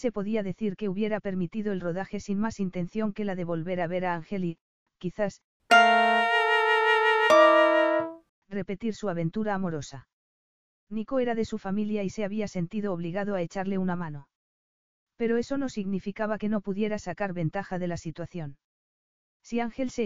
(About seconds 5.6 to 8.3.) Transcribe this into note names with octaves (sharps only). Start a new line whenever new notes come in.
A3 A#4 F5
A4
E4 D#5 D6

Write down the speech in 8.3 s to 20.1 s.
repetir su aventura amorosa. Nico era de su familia y se había sentido obligado a echarle una mano. Pero eso no significaba que no pudiera sacar ventaja de la situación. Si Ángel se